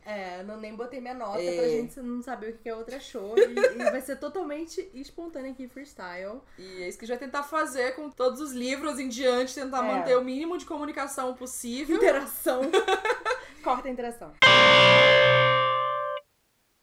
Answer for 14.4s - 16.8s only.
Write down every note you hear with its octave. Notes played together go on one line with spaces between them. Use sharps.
C5 D5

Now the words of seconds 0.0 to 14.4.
É, não, nem botei minha nota É. pra gente não saber o que a outra achou. E, e vai ser totalmente espontâneo aqui, freestyle. E é isso que a gente vai tentar fazer com todos os livros em diante, tentar É. manter o mínimo de comunicação possível. Interação. Corta a interação.